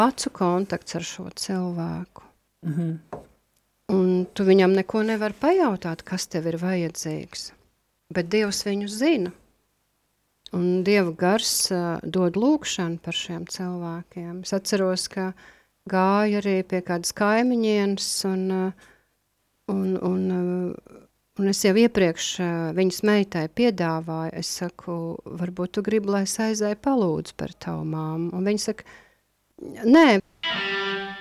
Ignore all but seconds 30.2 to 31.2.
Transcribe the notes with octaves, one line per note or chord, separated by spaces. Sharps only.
E4
A#3
G3